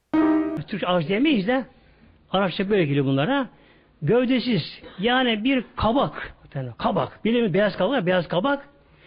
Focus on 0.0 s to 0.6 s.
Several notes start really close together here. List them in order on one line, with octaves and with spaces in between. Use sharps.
D#4 E4 G4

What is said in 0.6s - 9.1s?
Bir Türk ağaç diyemeyiz de. Arapça böyle geliyor bunlara. Gövdesiz. Yani bir kabak. Kabak. Bildiğimiz beyaz kabak, beyaz kabak.